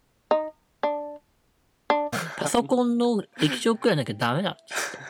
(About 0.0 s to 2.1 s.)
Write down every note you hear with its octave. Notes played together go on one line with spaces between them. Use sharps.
D#4
D4
D4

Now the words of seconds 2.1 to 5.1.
パソコンの液晶くらいなきゃダメだ。って